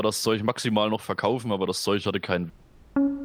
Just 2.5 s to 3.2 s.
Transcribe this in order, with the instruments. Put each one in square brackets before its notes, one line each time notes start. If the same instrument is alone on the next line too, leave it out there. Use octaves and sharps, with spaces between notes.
[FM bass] C#4